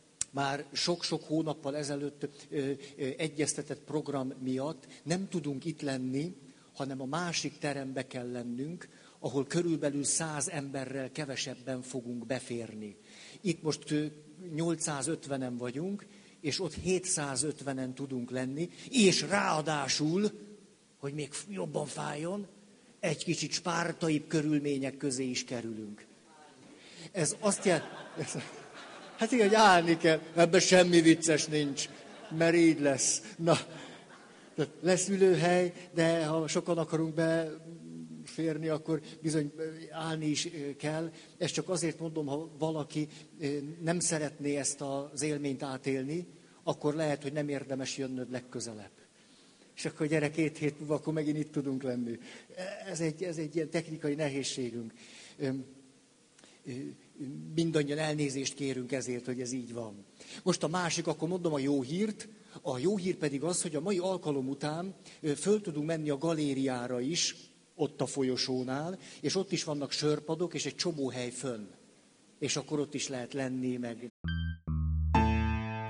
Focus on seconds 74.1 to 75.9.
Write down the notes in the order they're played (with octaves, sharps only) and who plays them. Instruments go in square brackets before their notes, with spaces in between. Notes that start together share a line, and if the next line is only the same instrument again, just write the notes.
[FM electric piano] E2 G6
D#2
[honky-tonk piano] A2 A5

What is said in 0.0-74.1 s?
már sok-sok hónappal ezelőtt ö, ö, egyeztetett program miatt nem tudunk itt lenni, hanem a másik terembe kell lennünk, ahol körülbelül száz emberrel kevesebben fogunk beférni. Itt most 850-en vagyunk, és ott 750-en tudunk lenni, és ráadásul, hogy még jobban fájjon, egy kicsit spártaibb körülmények közé is kerülünk. Ez azt jelenti, hát igen, hogy állni kell, ebben semmi vicces nincs, mert így lesz. Na, lesz ülőhely, de ha sokan akarunk be férni, akkor bizony állni is kell. Ezt csak azért mondom, ha valaki nem szeretné ezt az élményt átélni, akkor lehet, hogy nem érdemes jönnöd legközelebb. És akkor gyere két hét múlva, akkor megint itt tudunk lenni. Ez egy, ez egy ilyen technikai nehézségünk. Mindannyian elnézést kérünk ezért, hogy ez így van. Most a másik, akkor mondom a jó hírt. A jó hír pedig az, hogy a mai alkalom után föl tudunk menni a galériára is, ott a folyosónál, és ott is vannak sörpadok, és egy csomó hely fönn. És akkor ott is lehet lenni, meg,